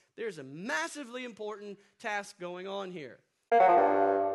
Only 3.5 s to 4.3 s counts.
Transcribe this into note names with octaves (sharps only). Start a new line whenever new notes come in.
A#3
F#3
F3
G2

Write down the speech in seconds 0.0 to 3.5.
There's a massively important task going on here.